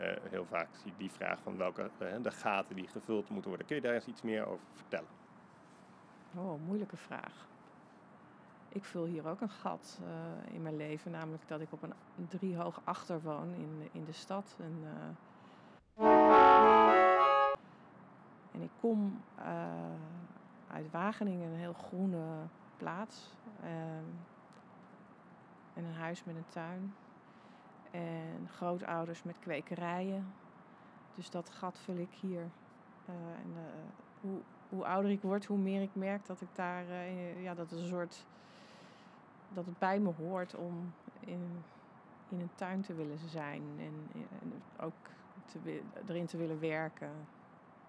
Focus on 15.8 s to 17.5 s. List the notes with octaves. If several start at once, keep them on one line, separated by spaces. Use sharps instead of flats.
A3 D#4 F#4
C#4 F#4 A4
A3 E4 G#4
F#4 C#5 E5
G#4 C#5 G#5